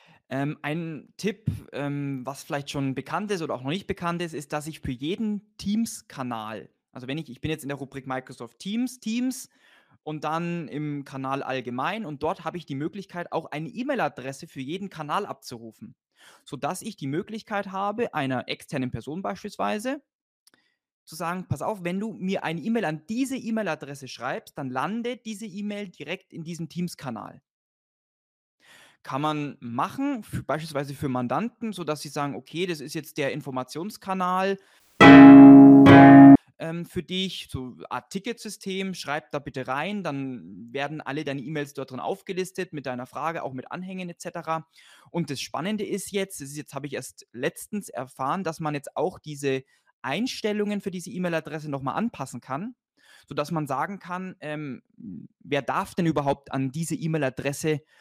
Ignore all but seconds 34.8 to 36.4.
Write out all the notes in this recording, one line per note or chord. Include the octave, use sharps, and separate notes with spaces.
C#3 E3 G#3 C#4 E5
C#3 E3 G#3 C#4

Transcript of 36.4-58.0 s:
ähm, für dich, so Art Ticketsystem, schreib da bitte rein, dann werden alle deine E-Mails dort drin aufgelistet mit deiner Frage, auch mit Anhängen etc. Und das Spannende ist jetzt, das ist jetzt habe ich erst letztens erfahren, dass man jetzt auch diese Einstellungen für diese E-Mail-Adresse nochmal anpassen kann, sodass man sagen kann, ähm, wer darf denn überhaupt an diese E-Mail-Adresse